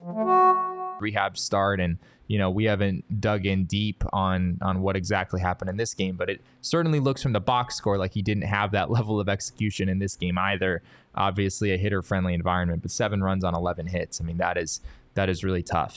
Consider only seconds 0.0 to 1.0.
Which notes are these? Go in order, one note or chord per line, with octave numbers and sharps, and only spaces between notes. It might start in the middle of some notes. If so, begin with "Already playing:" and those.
F3
A3
F#4